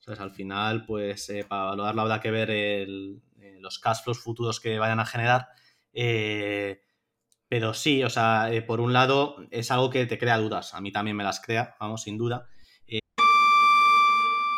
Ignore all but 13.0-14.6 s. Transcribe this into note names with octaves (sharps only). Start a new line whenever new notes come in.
D6